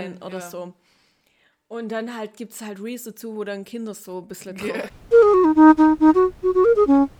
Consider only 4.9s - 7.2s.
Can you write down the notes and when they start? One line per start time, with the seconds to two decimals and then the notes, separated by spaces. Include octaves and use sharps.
5.12 A#4
5.22 G#4
5.34 F#4
5.44 D#4
5.55 D#4
5.78 D#4
6.00 D#4
6.15 F#4
6.43 F#4
6.54 F#4
6.64 A#4
6.76 G#4
6.87 C#4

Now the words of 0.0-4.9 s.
Man oder ja. so. Und dann halt gibt es halt Reels dazu, wo dann Kinder so ein bisschen yeah.